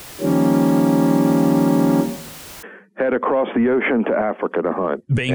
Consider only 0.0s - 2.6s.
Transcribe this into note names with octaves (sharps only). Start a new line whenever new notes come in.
D#3 F3 G3 A#3 C#4